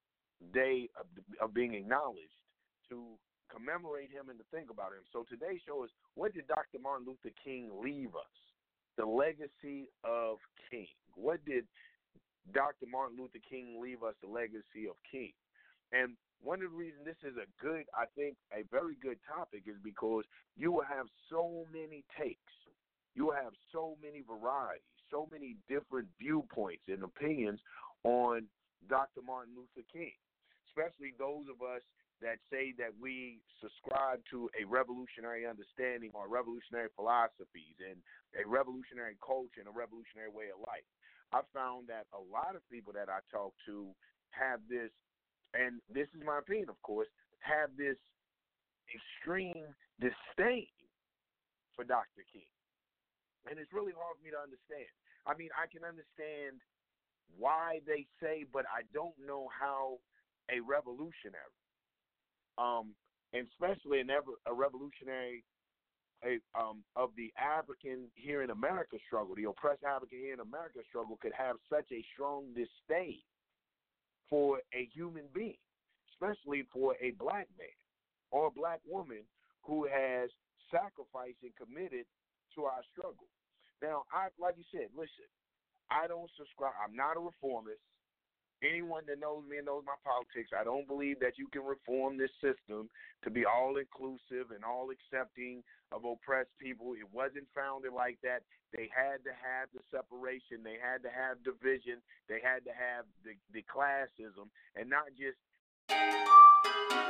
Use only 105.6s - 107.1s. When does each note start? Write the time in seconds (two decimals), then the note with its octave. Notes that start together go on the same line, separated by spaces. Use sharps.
105.89 D#4 G#4 G5 A#5
106.11 G5 A#5
106.26 D6
106.64 G#4 B5 G6
106.90 C#4 D#4 F#4